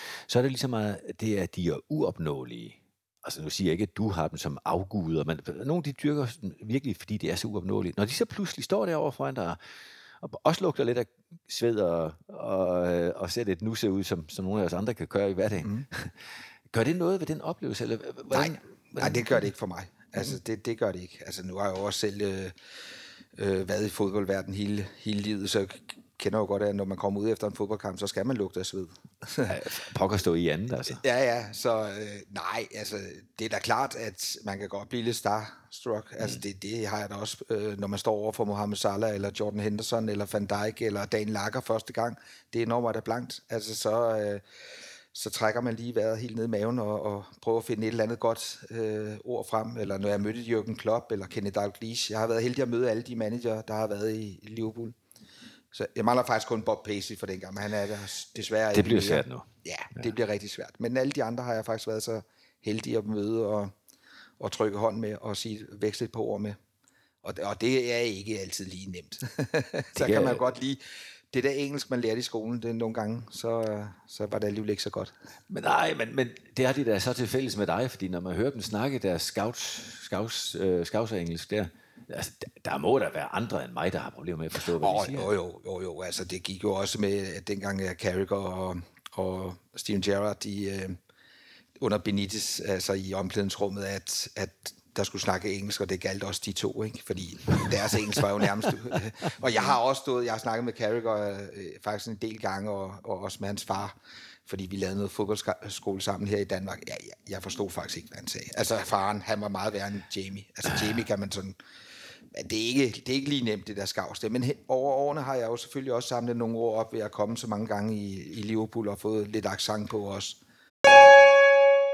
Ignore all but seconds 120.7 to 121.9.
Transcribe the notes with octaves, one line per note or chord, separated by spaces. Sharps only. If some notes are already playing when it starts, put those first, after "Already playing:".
C#5 G#5